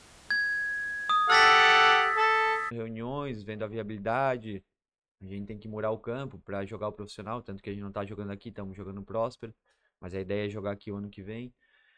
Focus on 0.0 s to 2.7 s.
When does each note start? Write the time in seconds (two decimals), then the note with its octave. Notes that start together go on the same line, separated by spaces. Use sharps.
0.30 G#6
1.09 D#6
1.30 G4 A4 F#5 E6 A6 B6
2.17 A4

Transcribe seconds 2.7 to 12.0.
reuniões, vendo a viabilidade. A gente tem que murar o campo para jogar o profissional, tanto que a gente não tá jogando aqui, estamos jogando no Próspero, mas a ideia é jogar aqui o ano que vem.